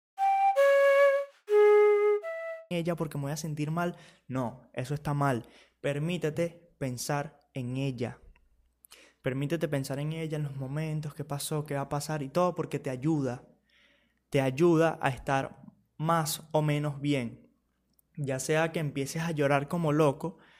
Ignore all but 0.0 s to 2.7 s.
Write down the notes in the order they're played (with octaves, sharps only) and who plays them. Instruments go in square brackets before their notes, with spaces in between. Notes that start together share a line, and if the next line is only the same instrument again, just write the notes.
[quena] G5
C#5
G#4
E5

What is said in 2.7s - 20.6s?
ella porque me voy a sentir mal. No, eso está mal. Permítete pensar en ella. Permítete pensar en ella en los momentos, qué pasó, qué va a pasar y todo porque te ayuda. Te ayuda a estar más o menos bien. Ya sea que empieces a llorar como loco,